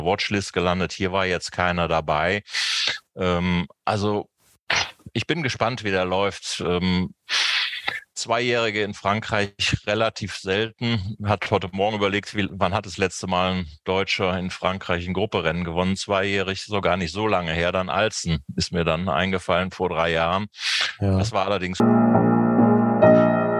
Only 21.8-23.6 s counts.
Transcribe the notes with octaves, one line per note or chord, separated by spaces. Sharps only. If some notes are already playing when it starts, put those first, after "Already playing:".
Already playing: A#1 A#2 G#3
A#1
A#2 G#3
A#1 D#5